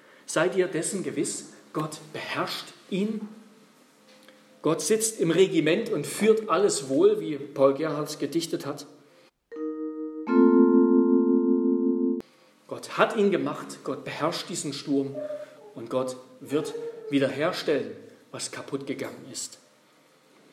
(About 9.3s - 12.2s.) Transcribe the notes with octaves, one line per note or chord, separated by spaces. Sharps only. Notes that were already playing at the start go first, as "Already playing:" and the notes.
D#4 A#4
A3 A#3 C4 F4 A4